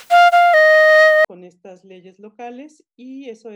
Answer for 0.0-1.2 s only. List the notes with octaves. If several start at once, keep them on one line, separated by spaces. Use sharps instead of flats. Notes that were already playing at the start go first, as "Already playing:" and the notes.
F5
F5
D#5